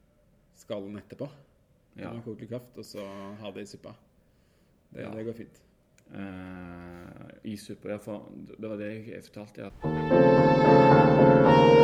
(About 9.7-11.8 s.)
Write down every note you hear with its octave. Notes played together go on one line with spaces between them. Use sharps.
D#2 A4
C#3 F3 A3 C4
D#2
C#3 F3 A3 C4
D#2
C#3 F3 A3 C4
D#2 A#4